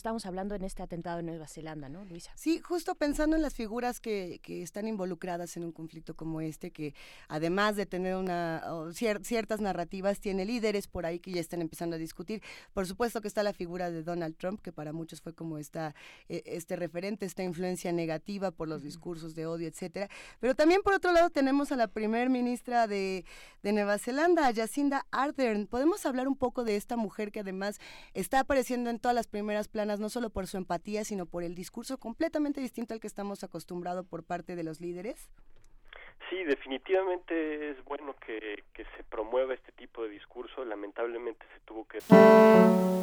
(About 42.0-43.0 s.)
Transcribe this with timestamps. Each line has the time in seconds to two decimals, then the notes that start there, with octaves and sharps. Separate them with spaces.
42.11 G3 A3
42.54 F#3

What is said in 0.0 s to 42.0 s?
estamos hablando en este atentado en Nueva Zelanda, ¿no, Luisa? Sí, justo pensando en las figuras que, que están involucradas en un conflicto como este, que además de tener una ciertas narrativas, tiene líderes por ahí que ya están empezando a discutir. Por supuesto que está la figura de Donald Trump, que para muchos fue como esta, eh, este referente, esta influencia negativa por los discursos de odio, etcétera. Pero también por otro lado tenemos a la primer ministra de, de Nueva Zelanda, Jacinda Ardern. ¿Podemos hablar un poco de esta mujer que además está apareciendo en todas las primeras planas, no solo por su empatía, sino por el discurso completamente distinto al que estamos acostumbrados por parte de los líderes? Sí, definitivamente es bueno que se promueva este tipo de discurso. Lamentablemente se tuvo que